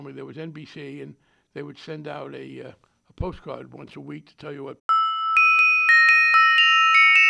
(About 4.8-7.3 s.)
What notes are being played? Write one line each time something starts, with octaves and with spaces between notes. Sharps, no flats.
E6
D#7
D#7
A#6
D#7
E6
F7
C#7
E7